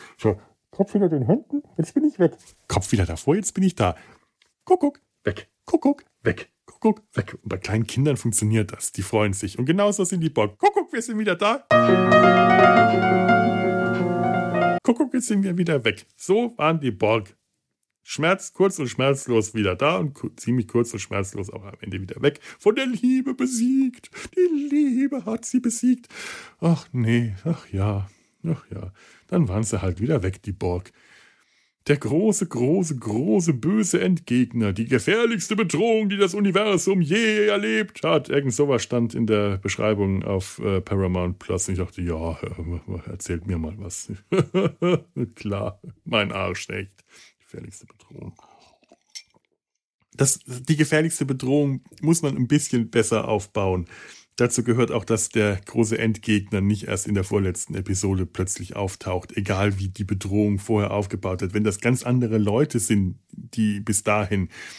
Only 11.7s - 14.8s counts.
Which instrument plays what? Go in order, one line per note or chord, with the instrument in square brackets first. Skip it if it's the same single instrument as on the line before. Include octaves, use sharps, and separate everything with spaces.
[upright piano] A#2 D#5
F#3
A#2
D#5
F#3 F5
A#2 F5
F#5
F#3 D#5
F5
A2 F5
F#3
F#5
F#3
A2 F5
A2
F#3
A#2
F3
A#2
F#5
F3 F5
F3 D#5
F5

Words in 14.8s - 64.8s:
Kuckuck, jetzt sind wir wieder weg. So waren die Borg. Schmerz, kurz und schmerzlos wieder da und ziemlich kurz und schmerzlos auch am Ende wieder weg. Von der Liebe besiegt. Die Liebe hat sie besiegt. Ach nee, ach ja, ach ja. Dann waren sie halt wieder weg, die Borg. Der große, große, große, böse Endgegner, die gefährlichste Bedrohung, die das Universum je erlebt hat. Irgend sowas stand in der Beschreibung auf äh, Paramount Plus. Und ich dachte, ja, erzählt mir mal was. Klar, mein Arsch echt. Gefährlichste Bedrohung. Das, die gefährlichste Bedrohung muss man ein bisschen besser aufbauen. Dazu gehört auch, dass der große Endgegner nicht erst in der vorletzten Episode plötzlich auftaucht, egal wie die Bedrohung vorher aufgebaut hat. Wenn das ganz andere Leute sind, die bis dahin